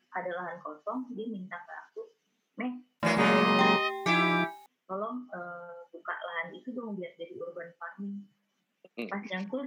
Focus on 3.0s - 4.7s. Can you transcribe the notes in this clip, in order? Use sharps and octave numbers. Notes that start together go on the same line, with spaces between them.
E3 F#3 A3 A#3 G#5 C7
A#2 C#3 F#3 G#3 A#3 D#5
G4 G5
F3 D#4 E4 G4 G#5 D6